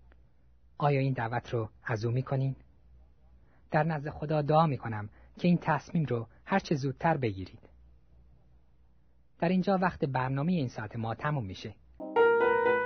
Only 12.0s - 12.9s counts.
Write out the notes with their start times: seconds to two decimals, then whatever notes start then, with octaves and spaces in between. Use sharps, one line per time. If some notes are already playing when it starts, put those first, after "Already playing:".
Already playing: G3 C4 D#4
12.16 A#4
12.41 B4
12.66 B4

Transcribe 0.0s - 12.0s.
آیا این دعوت رو از او می‌کنین؟ در نزد خدا دعا می‌کنم که این تصمیم رو هرچه زودتر بگیرید. در اینجا وقت برنامه این ساعت ما تموم میشه.